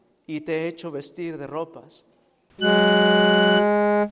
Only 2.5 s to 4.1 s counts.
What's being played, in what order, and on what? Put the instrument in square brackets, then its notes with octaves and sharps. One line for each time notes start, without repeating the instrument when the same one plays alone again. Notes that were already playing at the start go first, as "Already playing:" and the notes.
[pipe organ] F#3 F#6 [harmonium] G#3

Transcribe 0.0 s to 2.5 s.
y te he hecho vestir de ropas